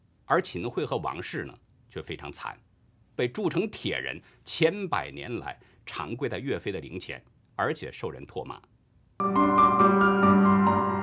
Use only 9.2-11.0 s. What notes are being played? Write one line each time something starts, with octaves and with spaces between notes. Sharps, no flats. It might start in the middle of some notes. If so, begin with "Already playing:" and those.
Already playing: G3 D6
D4 C6
D6
G3 D6
F6
G2 D6
C6
G2 A#5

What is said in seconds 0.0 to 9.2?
而秦桧和王氏呢却非常惨，被铸成铁人，千百年来常跪在岳飞的灵前，而且受人唾骂。